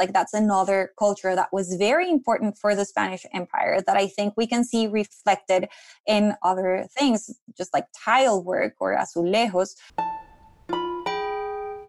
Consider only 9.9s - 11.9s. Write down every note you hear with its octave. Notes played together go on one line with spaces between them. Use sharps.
A5
F4 B5
G#4 G5 B5